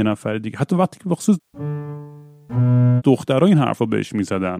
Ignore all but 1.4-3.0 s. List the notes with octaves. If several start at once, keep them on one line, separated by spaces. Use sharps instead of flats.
D3
B2